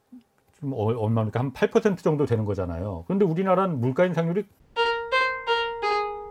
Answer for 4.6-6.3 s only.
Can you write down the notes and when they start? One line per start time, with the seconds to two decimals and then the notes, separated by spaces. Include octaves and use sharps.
4.77 A#4
5.12 C5
5.47 A#4
5.83 G#4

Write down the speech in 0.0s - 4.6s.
좀 어- 얼마입니까? 한 8% 정도 되는 거잖아요. 그런데 우리나라는 물가 인상률이